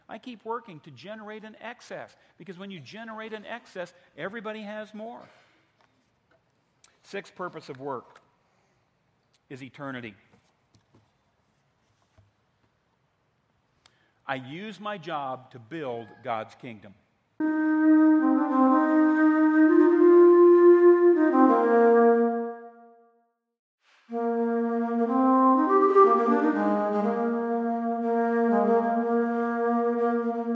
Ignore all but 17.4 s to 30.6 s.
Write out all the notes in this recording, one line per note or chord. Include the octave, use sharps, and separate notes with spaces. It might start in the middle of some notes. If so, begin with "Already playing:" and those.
Already playing: D#4
C4
D4
C4
D#4
F4
D#4
F4
D#4
C4
A#3
A#3
A#3
C4
D#4
G4
G4
G#4
G4
A#3
A#3
D4
D#4
G#3
G#3
A#3
A#3
G#3
A#3
A#3
A#3
A#3
A#3
A#3